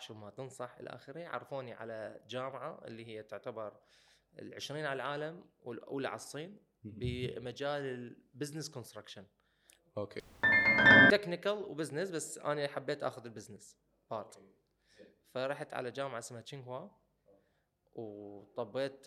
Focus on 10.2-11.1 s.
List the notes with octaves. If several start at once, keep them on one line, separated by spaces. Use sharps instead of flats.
A6
C7
C7
G6
A6
G6